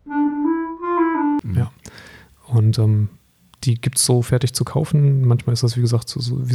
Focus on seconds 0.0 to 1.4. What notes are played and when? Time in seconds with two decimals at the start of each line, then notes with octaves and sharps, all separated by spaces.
0.09 D4
0.27 D4
0.45 E4
0.80 F4
0.98 E4
1.15 D4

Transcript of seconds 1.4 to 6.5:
Mhm. Ja. Und ähm, die gibt es so fertig zu kaufen. Manchmal ist das, wie gesagt, so, so, wie